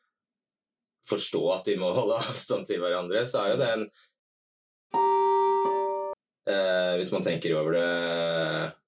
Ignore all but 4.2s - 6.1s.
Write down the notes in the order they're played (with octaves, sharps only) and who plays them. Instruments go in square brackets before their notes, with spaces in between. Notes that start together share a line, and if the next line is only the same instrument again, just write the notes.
[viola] G4 [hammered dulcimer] A#5
[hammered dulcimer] D5